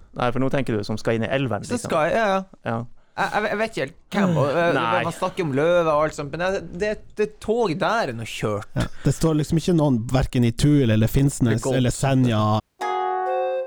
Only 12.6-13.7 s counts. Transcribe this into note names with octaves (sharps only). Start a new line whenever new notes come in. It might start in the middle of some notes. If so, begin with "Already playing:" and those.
A#3 F#4 G#4
C5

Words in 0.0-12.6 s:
Nei, for nå tenker du som skal inn i elveren, Så liksom. skal jeg, ja, ja. Ja. Jeg, jeg, vet ikke helt hvem. Eh, man snakker om løve og alt sånt, men det, det, det toget der er nå kjørt. Ja. Det står liksom ikke noen verken i Tuil eller Finnsnes Det er eller Senja